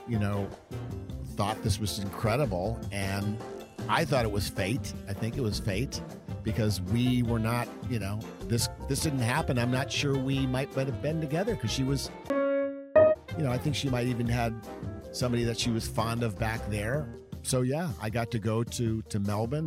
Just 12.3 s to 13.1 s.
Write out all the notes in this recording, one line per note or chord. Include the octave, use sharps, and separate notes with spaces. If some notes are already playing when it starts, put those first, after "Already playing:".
Already playing: C#4
D#5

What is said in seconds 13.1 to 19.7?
you know, I think she might even had somebody that she was fond of back there. So yeah, I got to go to to Melbourne,